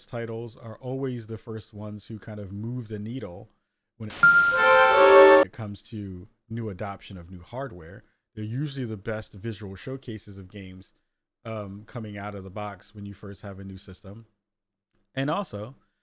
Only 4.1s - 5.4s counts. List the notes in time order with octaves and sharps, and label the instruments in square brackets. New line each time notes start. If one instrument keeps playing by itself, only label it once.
[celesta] F6
[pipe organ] A4 [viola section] C5 G5
[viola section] D#4 G4 C#5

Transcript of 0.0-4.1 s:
titles are always the first ones who kind of move the needle when